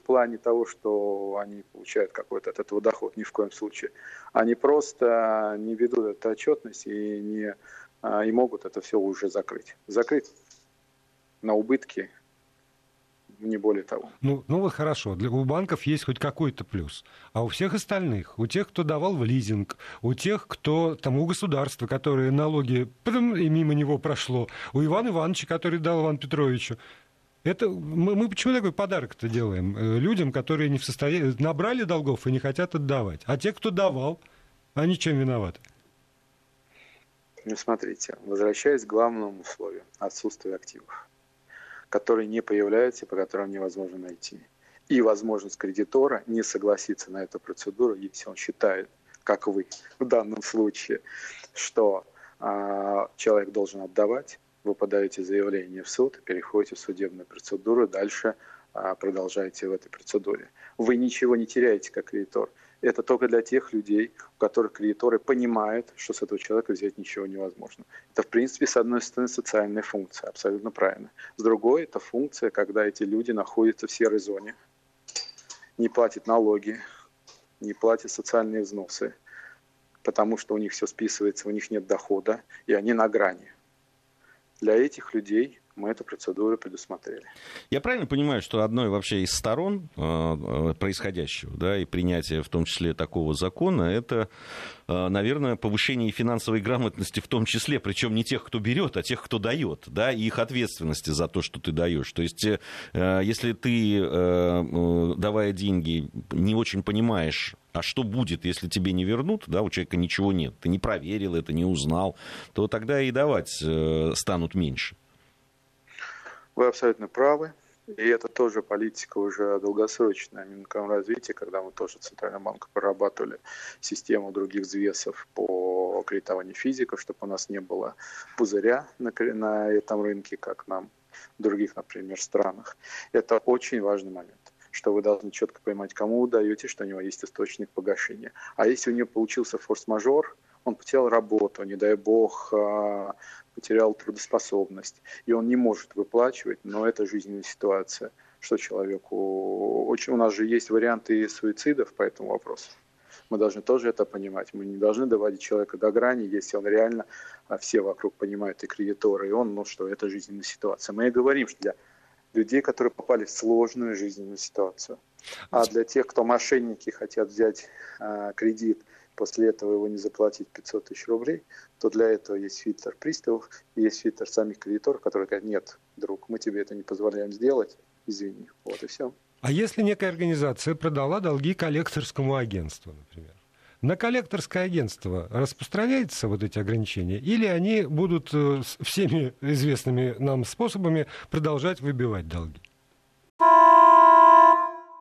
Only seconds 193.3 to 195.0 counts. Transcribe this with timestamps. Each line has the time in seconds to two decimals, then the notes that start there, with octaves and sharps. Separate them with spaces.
193.41 E4 F4